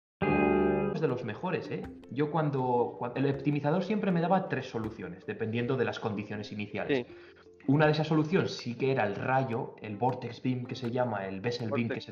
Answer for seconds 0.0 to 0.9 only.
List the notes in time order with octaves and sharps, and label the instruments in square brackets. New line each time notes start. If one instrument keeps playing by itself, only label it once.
[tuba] D2 [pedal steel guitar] G3 G#4